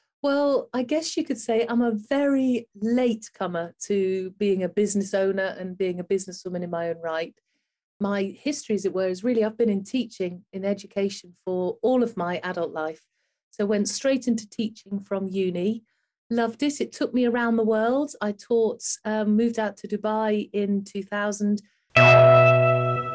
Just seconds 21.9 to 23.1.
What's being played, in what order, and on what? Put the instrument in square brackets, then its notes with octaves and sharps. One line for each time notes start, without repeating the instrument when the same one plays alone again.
[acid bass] B2 [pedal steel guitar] E5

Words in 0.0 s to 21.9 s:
well, I guess you could say I'm a very late comer to being a business owner and being a businesswoman in my own right. My history, as it were, is really I've been in teaching in education for all of my adult life. So went straight into teaching from uni loved it. It took me around the world. I taught, um, moved out to Dubai in 2000,